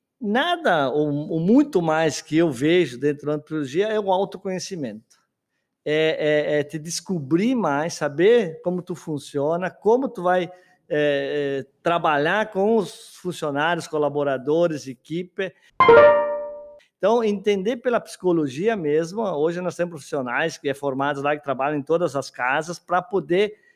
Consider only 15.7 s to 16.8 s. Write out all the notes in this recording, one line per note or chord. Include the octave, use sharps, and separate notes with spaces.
C6
A#4
D5